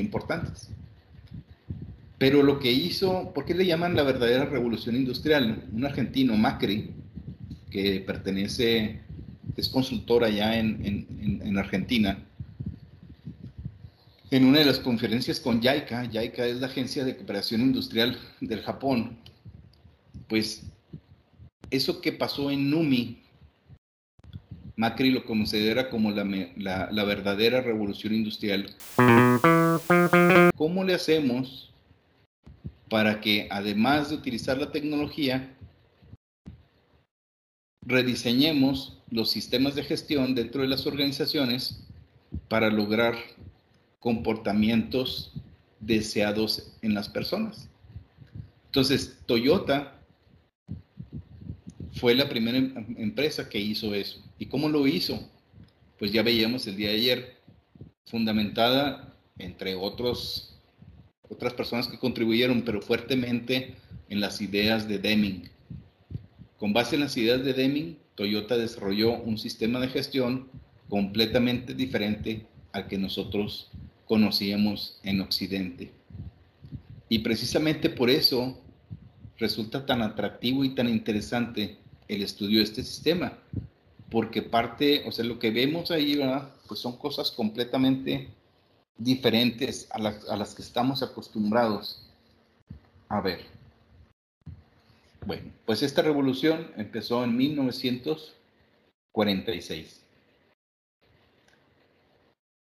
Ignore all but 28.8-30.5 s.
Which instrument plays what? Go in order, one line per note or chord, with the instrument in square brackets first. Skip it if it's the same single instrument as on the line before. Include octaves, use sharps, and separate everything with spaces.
[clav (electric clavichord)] B2
A#2
B2
E3
F3
F3
F#3
F3